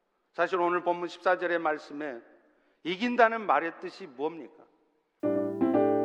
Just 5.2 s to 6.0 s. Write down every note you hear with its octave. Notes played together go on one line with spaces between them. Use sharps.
A2 G3 D4
D4
C4 E4
A2 A3 D4 G4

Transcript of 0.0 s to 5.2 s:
사실 오늘 본문 14절의 말씀에 이긴다는 말의 뜻이 뭡니까?